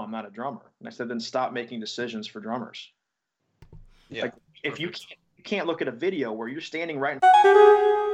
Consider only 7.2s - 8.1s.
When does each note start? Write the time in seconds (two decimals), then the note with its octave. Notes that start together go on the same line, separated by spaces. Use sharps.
7.23 F#5
7.34 G#5
7.44 G4
7.55 G#4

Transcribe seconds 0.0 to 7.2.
I'm not a drummer." And I said, "Then stop making decisions for drummers." Yeah. Like, if you can't, you can't look at a video where you're standing right in